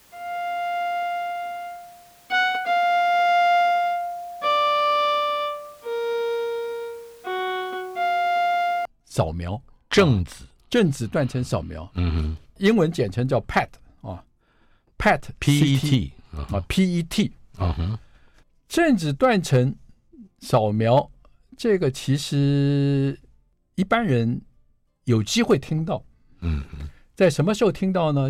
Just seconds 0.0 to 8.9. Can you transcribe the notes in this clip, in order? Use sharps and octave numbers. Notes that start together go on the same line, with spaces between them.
F5
F#5
F5
D5
A#4
F#4
F5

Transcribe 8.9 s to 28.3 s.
扫描。正子正子断层扫描，嗯哼，英文简称叫 PET 啊，PET P E T 啊，P E T 啊哼。正子断层扫描，这个其实一般人有机会听到。嗯，在什么时候听到呢？